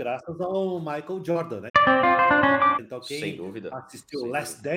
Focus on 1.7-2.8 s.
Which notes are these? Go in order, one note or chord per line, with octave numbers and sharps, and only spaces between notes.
D5
C4
F4
C5
D4
C#4
D6